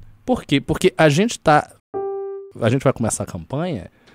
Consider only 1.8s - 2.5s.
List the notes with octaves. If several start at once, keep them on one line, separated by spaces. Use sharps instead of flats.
G4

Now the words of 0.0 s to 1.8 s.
Por quê? Porque a gente tá.